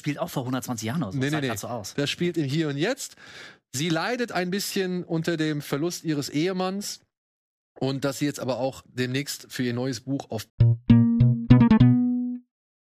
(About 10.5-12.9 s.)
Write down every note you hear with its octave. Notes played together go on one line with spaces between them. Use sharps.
A#2
A#2 A#3
B2
B2 B3
A#3
A3
B2 B3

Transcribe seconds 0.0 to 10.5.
spielt auch vor 120 Jahren so. Nee, Das nee, nee. so aus. Das spielt im Hier und Jetzt. Sie leidet ein bisschen unter dem Verlust ihres Ehemanns und dass sie jetzt aber auch demnächst für ihr neues Buch auf